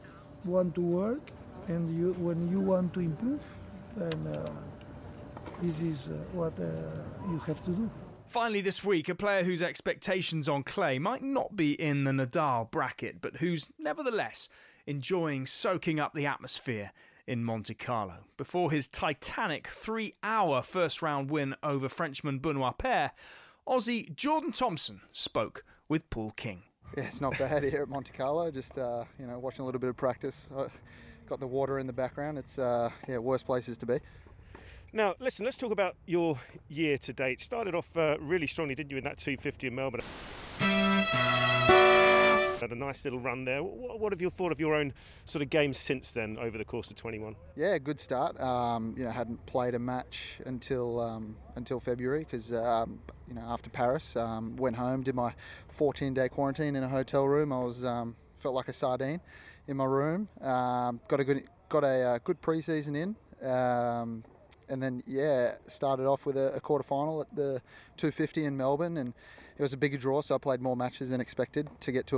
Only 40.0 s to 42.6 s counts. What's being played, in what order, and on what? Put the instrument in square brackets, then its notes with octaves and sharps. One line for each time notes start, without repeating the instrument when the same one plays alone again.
[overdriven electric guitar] G3 [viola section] E5
[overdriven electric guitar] B2
[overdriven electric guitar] A3 B4 [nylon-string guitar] F#4 [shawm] D5